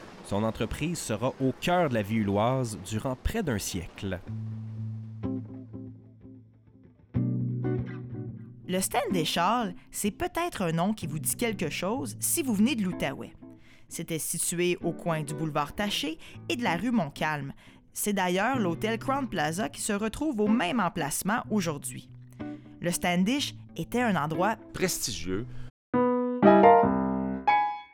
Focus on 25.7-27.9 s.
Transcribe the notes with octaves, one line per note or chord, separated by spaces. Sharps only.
B3
G3 E4 D#5 G#5
A#4 D#5 F5 A5 A#5 C6
C2
G#5 B5 C#7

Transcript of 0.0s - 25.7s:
Son entreprise sera au cœur de la vie ulloise durant près d'un siècle. Le stand des Charles, c'est peut-être un nom qui vous dit quelque chose si vous venez de l'Outaouais. C'était situé au coin du boulevard Taché et de la rue Montcalm. C'est d'ailleurs l'hôtel Crown Plaza qui se retrouve au même emplacement aujourd'hui. Le Standish était un endroit prestigieux